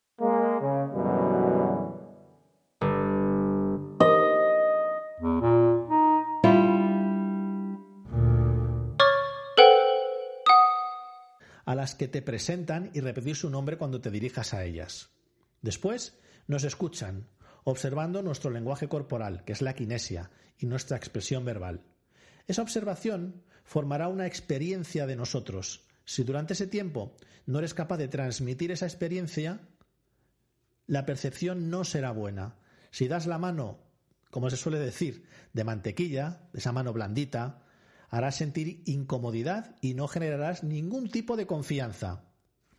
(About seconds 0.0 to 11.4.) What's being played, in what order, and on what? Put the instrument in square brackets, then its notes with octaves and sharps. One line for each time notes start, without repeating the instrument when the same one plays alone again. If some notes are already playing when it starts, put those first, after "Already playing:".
[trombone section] G#3 A#3
C#3
F#2 B2 D3 E3 F#3 G3
[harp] G1
[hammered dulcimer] D#5
[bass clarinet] E2
A#2
D#4
[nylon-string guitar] G3 D4 E4 F4
[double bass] D2 A#2
[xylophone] C#5 C#6 D6 F6 A6
A4 B4 C5 F#5 G5
F#5 D#6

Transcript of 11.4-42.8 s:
a las que te presentan y repetir su nombre cuando te dirijas a ellas. Después, nos escuchan, observando nuestro lenguaje corporal, que es la kinesia, y nuestra expresión verbal. Esa observación formará una experiencia de nosotros. Si durante ese tiempo no eres capaz de transmitir esa experiencia, la percepción no será buena. Si das la mano, como se suele decir, de mantequilla, esa mano blandita, harás sentir incomodidad y no generarás ningún tipo de confianza.